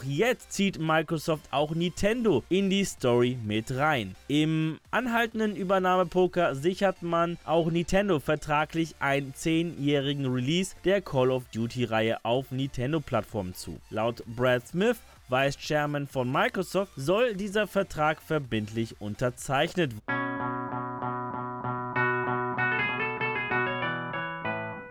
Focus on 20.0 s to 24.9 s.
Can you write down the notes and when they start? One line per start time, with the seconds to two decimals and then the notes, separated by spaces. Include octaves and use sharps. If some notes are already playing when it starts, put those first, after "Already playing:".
20.08 B2 C#4
20.40 B2
20.72 B2
21.02 B2
21.34 B2
21.64 B2
21.96 B2 F#4
22.27 B2
22.57 B2 F#4
22.72 A4
22.79 G#4
22.89 B2
23.00 A4
23.20 B2 A4
23.35 G#4
23.51 B2 F#4
23.67 C#5
23.82 E3 D5
24.13 E3 C#5
24.45 A2 B4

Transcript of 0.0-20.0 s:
jetzt zieht Microsoft auch Nintendo in die Story mit rein. Im anhaltenden Übernahmepoker sichert man auch Nintendo vertraglich einen 10-jährigen Release der Call of Duty Reihe auf Nintendo-Plattformen zu. Laut Brad Smith Vice Chairman von Microsoft, soll dieser Vertrag verbindlich unterzeichnet